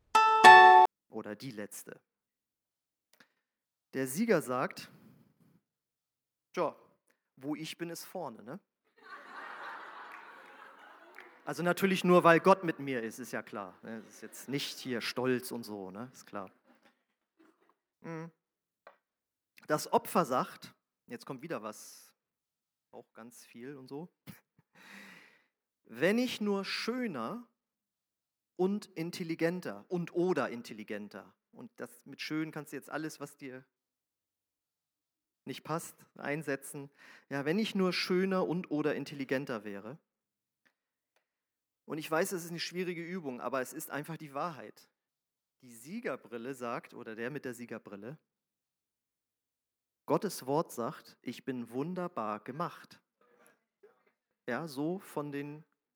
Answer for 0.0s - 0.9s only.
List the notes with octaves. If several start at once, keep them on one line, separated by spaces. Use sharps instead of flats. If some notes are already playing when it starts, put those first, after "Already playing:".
A4
F#4 A5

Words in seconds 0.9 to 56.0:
oder die Letzte. Der Sieger sagt, tja, wo ich bin, ist vorne. Ne? Also natürlich nur, weil Gott mit mir ist, ist ja klar. Ne? Das ist jetzt nicht hier stolz und so, ne? ist klar. Hm. Das Opfer sagt, jetzt kommt wieder was, auch ganz viel und so, wenn ich nur schöner und intelligenter und oder intelligenter, und das mit schön kannst du jetzt alles, was dir nicht passt, einsetzen, ja, wenn ich nur schöner und oder intelligenter wäre. Und ich weiß, es ist eine schwierige Übung, aber es ist einfach die Wahrheit. Die Siegerbrille sagt, oder der mit der Siegerbrille, Gottes Wort sagt, ich bin wunderbar gemacht. Ja, so von den